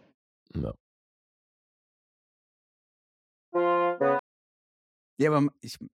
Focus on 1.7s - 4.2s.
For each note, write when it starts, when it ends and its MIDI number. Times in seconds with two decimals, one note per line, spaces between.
3.55 3.91 53
3.55 3.89 65
4.01 4.14 49
4.01 4.17 59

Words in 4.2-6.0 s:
Ja. Aber ich,